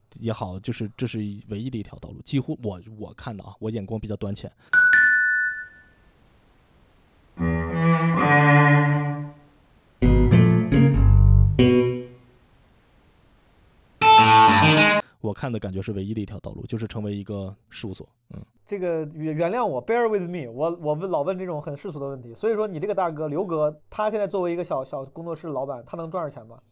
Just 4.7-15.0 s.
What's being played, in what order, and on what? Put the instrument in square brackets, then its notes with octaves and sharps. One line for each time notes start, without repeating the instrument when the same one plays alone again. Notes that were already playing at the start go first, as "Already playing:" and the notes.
[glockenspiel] F#6
A6
[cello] E2
E3
D3
[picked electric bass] G#1 B2
A#2 F3 G#3 A3
C#3 G#3 A#3
G1
B2
[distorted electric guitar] A4
A2
G2
D#3
G#3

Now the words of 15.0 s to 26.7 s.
我看的感觉是唯一的一条道路，就是成为一个事务所。嗯，这个原原谅我，bear with me，我我问老问这种很世俗的问题。所以说，你这个大哥刘哥，他现在作为一个小小工作室老板，他能赚着钱吗？